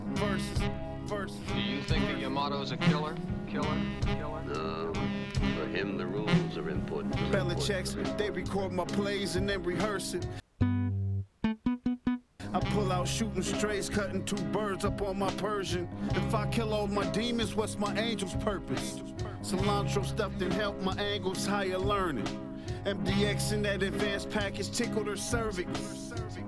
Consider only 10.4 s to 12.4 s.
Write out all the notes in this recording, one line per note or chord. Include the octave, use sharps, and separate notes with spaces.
G2 B3
A3
B3
B3
B3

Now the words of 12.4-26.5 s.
I pull out shooting strays, cutting two birds up on my Persian. If I kill all my demons, what's my angel's purpose? Cilantro stuffed and help my angles higher learning. MDX in that advanced package tickled her cervix.